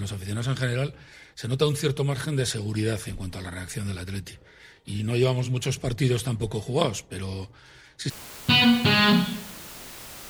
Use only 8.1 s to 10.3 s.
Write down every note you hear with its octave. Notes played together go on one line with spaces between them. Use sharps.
B3
G#3